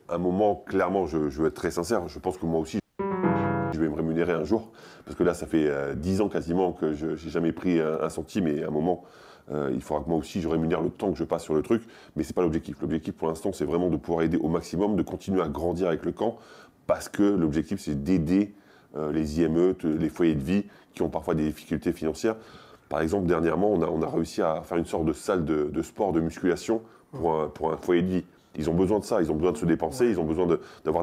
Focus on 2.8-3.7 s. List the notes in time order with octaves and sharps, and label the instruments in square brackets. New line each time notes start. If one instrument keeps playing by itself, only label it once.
[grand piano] G3
F#3
[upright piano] G2 [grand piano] C#3 E3
[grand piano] C#3